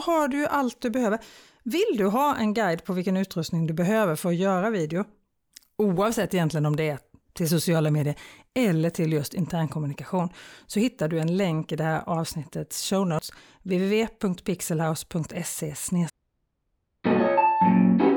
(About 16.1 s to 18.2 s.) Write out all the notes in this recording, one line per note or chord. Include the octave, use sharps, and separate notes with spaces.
G2 B2 A#3 F#4 A4 D#5
F4 C#5 D#5
A5
F#2 A#2
C#4 D#4 E4 F#4 G4 B4